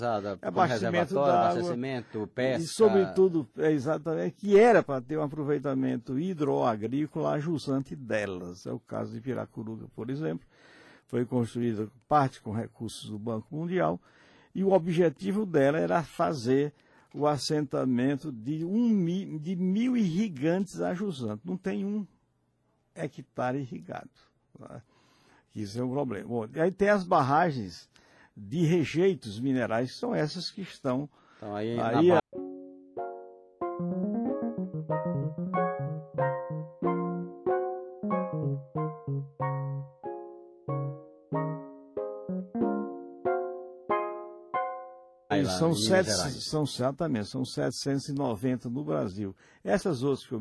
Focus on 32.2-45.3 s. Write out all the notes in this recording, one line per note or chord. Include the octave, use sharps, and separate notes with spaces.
C#4 F#4 C#5
F#4 A#4 C#5 F5 G#5
F4 C5 F5 C6
F3
F#3
G#3
A#3
C4 D#4 G#4 C#5
A#3
F#3
D#3
D#3 C5 D#5 A#5
F3
C#3
D#3
F3
F#3
F3 G#4 C#5 F#5 C#6
C#3
D#3
D#3
C#3 C5 F5 A#5
D#3
F3 C#4 F4 A#4 F5 C6
F#4 C5 F#5
G#3
F#3 C5 D#5 G#5 C#6
D#3
C#3
D#3 A#4 F5 C6
C#3
C#3 C5 F#5 A#5 C#6
F4 G#4 C#5 G#5
C#3 D#4 A#4 C#5 F#5 C#6
D#3 C#4 G#4 D#5 A#5 C#6
G#4 C5 D#5
F#3
A#3
G#3 C#4 F4 A#4
F#4 C5 F5
F4 G#4 D#5 G#5 C6
C5 F#5 C6